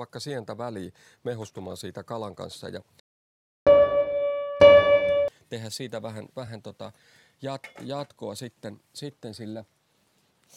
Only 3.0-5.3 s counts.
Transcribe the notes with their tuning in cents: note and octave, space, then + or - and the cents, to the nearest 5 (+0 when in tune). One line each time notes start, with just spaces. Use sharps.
D5 -45
D5 -45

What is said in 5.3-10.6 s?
tehdä siitä vähän, vähän tota jat, jatkoa sitten, sitten sillä.